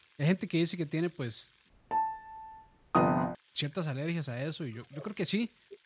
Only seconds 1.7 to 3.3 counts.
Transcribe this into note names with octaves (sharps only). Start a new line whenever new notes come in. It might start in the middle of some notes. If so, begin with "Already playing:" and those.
A5
G1 C3 F3 B3 D#6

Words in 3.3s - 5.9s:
ciertas alergias a eso. Y yo, yo creo que sí.